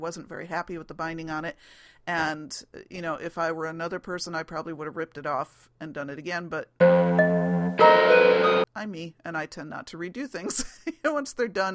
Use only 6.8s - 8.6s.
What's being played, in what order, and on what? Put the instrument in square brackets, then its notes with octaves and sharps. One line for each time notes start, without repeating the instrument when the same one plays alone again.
[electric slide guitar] F2 [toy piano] C5
[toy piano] D#5
[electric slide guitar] F#3 A4 C5 [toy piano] F4 A#4 A#5 [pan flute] D#5
[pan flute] B4
D#6